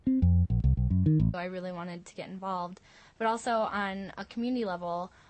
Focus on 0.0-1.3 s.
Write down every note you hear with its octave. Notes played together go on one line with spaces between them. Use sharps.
C4
F2
A#1
C2
B1
F#2
D#3
A1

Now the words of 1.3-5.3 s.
I really wanted to get involved. But also on a community level,